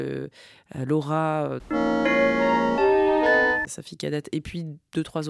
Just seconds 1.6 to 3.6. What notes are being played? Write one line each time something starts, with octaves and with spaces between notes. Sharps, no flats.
E2 F3 A#3 C#4 D#4
F3 G#3 A#3 E4 C#5 C7
A#5
D#4 G4 A5
B3 C4 A4 A5 A6